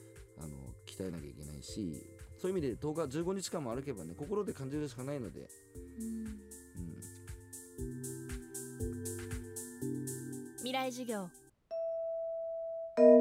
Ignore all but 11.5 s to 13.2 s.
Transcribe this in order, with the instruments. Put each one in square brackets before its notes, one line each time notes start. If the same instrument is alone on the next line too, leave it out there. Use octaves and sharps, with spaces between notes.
[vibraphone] E5
B3 A#4 D#5 E5